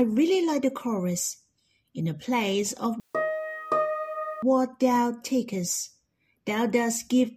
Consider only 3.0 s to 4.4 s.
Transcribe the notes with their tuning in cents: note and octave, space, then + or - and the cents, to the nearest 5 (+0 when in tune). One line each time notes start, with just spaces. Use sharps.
D#5 +15
D#5 -15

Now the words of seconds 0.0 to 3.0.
really like the chorus. In the place of